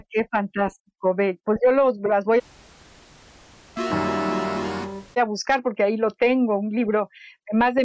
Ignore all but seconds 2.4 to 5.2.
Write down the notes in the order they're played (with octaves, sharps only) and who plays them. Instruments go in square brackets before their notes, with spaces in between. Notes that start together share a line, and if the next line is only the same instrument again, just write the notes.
[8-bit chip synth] A#3 F4 F#4 [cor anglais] E5
[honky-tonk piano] F#2 D#3 [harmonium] G3